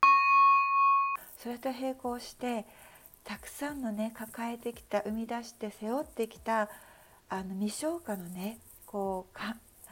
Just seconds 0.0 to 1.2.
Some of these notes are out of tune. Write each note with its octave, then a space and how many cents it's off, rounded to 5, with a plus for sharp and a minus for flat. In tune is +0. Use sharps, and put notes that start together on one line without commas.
C#6 -10